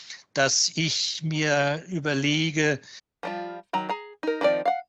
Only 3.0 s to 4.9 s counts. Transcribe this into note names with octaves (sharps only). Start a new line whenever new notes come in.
F3 G3 F4
D#3 F#3 A#5
G#4 A#5
D#4 A#4
D#3 F3 C4 D5
F5 F#5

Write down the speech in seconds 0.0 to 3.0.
dass ich mir überlege,